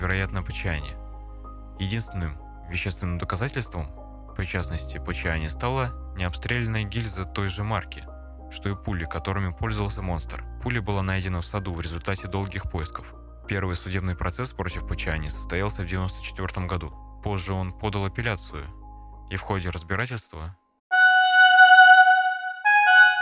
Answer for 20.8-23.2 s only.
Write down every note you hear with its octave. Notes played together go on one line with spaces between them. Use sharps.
F#5
G#5
F#5